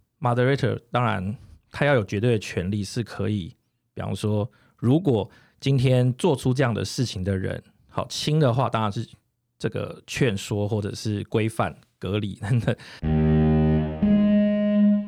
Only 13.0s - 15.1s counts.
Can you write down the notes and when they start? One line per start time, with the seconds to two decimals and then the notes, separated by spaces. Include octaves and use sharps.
13.03 D#2
14.02 G#3